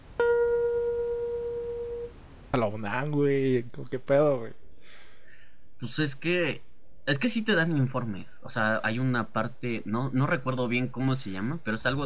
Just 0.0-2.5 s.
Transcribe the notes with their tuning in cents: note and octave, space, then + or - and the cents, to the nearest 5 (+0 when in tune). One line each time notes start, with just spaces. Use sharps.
A#4 +30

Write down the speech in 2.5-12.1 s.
a la UNAM, güey. ¿Qué pedo, güey? Pues es que es que sí te dan informes. O sea, hay una parte, no, no recuerdo bien cómo se llama, pero es algo